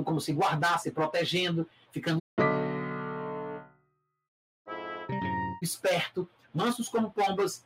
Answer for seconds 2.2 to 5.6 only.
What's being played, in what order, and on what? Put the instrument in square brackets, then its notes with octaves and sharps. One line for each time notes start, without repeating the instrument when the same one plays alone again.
[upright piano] B1 D3 D#5 D6 B6
[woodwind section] F2 G#2 E4
[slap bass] C3 G3 [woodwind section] A#5
[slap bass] F#2 A2 C3